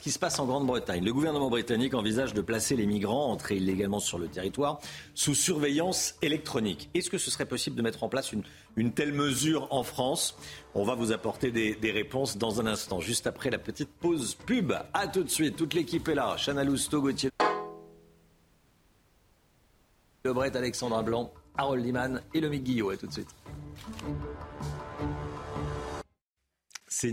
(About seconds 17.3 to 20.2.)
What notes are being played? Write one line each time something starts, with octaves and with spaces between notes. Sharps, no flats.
E3 G#3 F#4